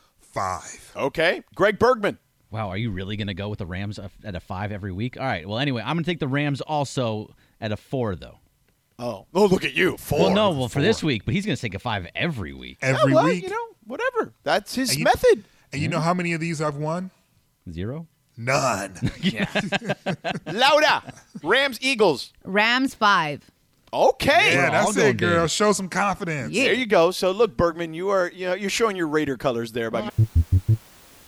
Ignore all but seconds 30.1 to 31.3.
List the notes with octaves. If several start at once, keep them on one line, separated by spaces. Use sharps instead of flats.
A2
E2
F#2
A2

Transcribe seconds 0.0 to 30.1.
five. Okay, Greg Bergman. Wow, are you really going to go with the Rams at a five every week? All right. Well, anyway, I'm going to take the Rams also at a four, though. Oh, oh, look at you, four. Well, no, well for this week, but he's going to take a five every week. Every well, week. you know, whatever. That's his And you- method. And you know how many of these I've won? Zero. None. Yeah. Laura, Rams, Eagles. Rams five. Okay, yeah, that's all it, girl. big. Show some confidence. There you go. So look, Bergman, you are you know you're showing your Raider colors there by Well,